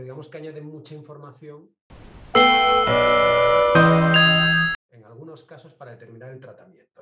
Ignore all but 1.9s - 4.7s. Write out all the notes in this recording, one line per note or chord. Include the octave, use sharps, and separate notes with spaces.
A3 B3 G5 E6 C7 G7
B1 B4 D5
C#2 E3 D#5 C6 D#6 G6
G#6 F7